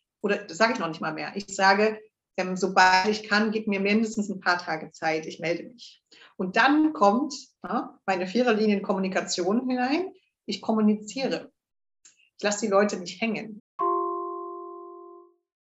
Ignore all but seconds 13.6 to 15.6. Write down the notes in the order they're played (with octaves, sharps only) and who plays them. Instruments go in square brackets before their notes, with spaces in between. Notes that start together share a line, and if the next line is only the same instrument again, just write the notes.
[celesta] F4 G4 F5 C6 C#6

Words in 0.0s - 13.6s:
oder das sage ich noch nicht mal mehr. Ich sage, ähm, sobald ich kann, gib mir mindestens ein paar Tage Zeit, ich melde mich. Und dann kommt ja, meine Viererlinien-Kommunikation hinein. Ich kommuniziere. Ich lasse die Leute nicht hängen.